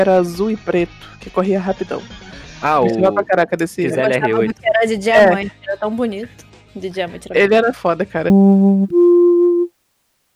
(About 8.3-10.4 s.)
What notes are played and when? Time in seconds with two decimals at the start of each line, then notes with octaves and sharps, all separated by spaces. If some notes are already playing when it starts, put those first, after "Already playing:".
Already playing: G3
8.91 F4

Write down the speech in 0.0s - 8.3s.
era azul e preto, que corria rapidão. Ah, o Gostava pra caraca desse. Eu gostava R8. do que era de diamante, era tão bonito. De diamante. Era Ele era foda, cara.